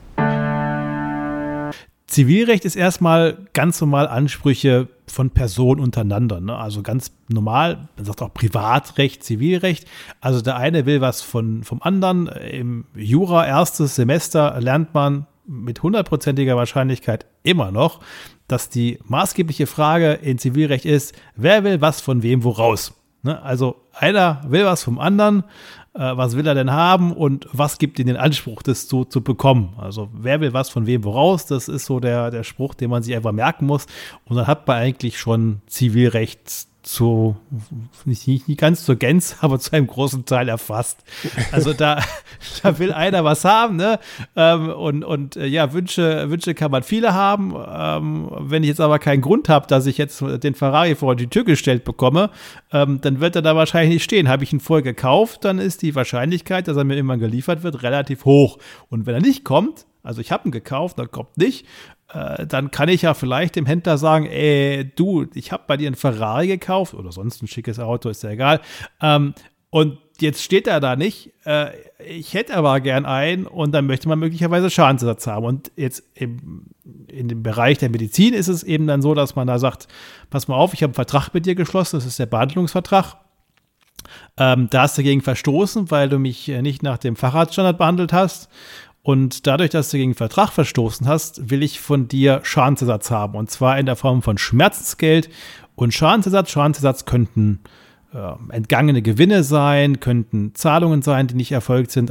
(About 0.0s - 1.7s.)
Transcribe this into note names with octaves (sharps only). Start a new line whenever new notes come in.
D3 A3 D4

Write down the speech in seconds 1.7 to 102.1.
Zivilrecht ist erstmal ganz normal Ansprüche von Personen untereinander. Ne? Also ganz normal, man sagt auch Privatrecht, Zivilrecht. Also der eine will was von, vom anderen. Im Jura erstes Semester lernt man mit hundertprozentiger Wahrscheinlichkeit immer noch, dass die maßgebliche Frage in Zivilrecht ist, wer will was von wem woraus? Ne? Also einer will was vom anderen was will er denn haben und was gibt ihm den Anspruch, das zu, zu bekommen. Also wer will was von wem woraus, das ist so der, der Spruch, den man sich einfach merken muss. Und dann hat man eigentlich schon Zivilrecht zu, nicht, nicht, ganz zur Gänze, aber zu einem großen Teil erfasst. Also da, da will einer was haben, ne? Ähm, und und äh, ja, Wünsche, Wünsche kann man viele haben. Ähm, wenn ich jetzt aber keinen Grund habe, dass ich jetzt den Ferrari vor die Tür gestellt bekomme, ähm, dann wird er da wahrscheinlich nicht stehen. Habe ich ihn vorher gekauft, dann ist die Wahrscheinlichkeit, dass er mir irgendwann geliefert wird, relativ hoch. Und wenn er nicht kommt, also ich habe ihn gekauft, dann kommt nicht, äh, dann kann ich ja vielleicht dem Händler sagen, ey, du, ich habe bei dir einen Ferrari gekauft oder sonst ein schickes Auto, ist ja egal. Ähm, und jetzt steht er da nicht. Äh, ich hätte aber gern einen und dann möchte man möglicherweise Schadensersatz haben. Und jetzt im, in dem Bereich der Medizin ist es eben dann so, dass man da sagt, pass mal auf, ich habe einen Vertrag mit dir geschlossen, das ist der Behandlungsvertrag. Ähm, da hast du dagegen verstoßen, weil du mich äh, nicht nach dem Fahrradstandard behandelt hast. Und dadurch, dass du gegen Vertrag verstoßen hast, will ich von dir Schadensersatz haben. Und zwar in der Form von Schmerzensgeld und Schadensersatz. Schadensersatz könnten entgangene Gewinne sein, könnten Zahlungen sein, die nicht erfolgt sind.